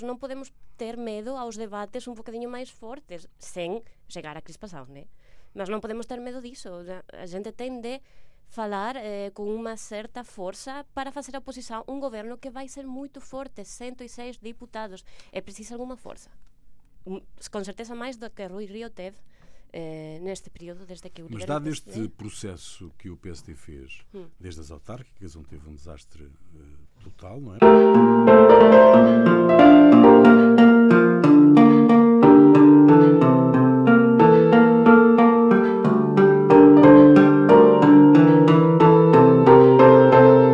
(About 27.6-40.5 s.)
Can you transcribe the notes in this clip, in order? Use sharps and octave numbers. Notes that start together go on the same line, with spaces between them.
A3 G4 A#4
A#2
A3 A4 C5
A#4 D5
A3
C5 E5
A#2
F3
E5
D4 D5 F5
A#2
G4 A#4
A#3
A#3
F3
D3
A#3
A#3
D3 G4 A#4
D3
E3 A4
C3
C3
A#3
E3 A4
A#3
A#3 A4
A#3
G3
D2
G3 G4
D3 G4 A#4
D5
D3 A4 C5
G3
D2 A#4 D5
D3
E3
E3
E3 A4
C3 A4
C3 G4 A#4
C3 A4 C5
C3 A4 C5